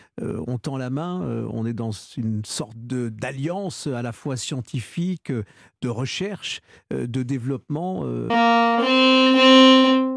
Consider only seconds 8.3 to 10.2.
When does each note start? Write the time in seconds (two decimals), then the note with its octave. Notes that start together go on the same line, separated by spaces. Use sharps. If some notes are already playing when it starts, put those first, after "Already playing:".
Already playing: A#3
8.80 C4
9.35 C4